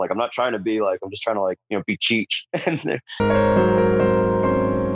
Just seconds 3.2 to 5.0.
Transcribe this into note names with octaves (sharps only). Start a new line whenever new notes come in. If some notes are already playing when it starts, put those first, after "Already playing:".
Already playing: G#2 A#4 A#5
C#5
C5
F#3 C5
A#4 A#5
G#2 C5 C6
C#4 C5 C6